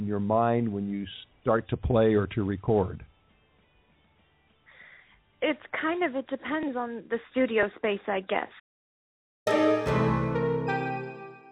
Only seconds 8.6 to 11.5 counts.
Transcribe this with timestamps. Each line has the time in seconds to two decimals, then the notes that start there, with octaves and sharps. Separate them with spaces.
9.47 D#4 G#4 A4 D5 D#5
9.86 C2 C3 E3 A3 C5
10.34 A#4
10.67 G4 D#7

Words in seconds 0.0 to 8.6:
your mind when you start to play or to record? it's kind of it depends on the studio space i guess.